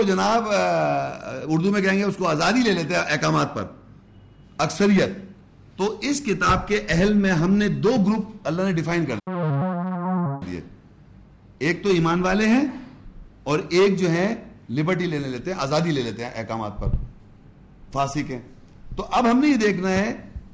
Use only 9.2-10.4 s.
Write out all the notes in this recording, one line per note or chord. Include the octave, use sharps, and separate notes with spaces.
F#3
F3
D#3
C#3
F#3
F3
F#3
F3
F#3
F3
C#3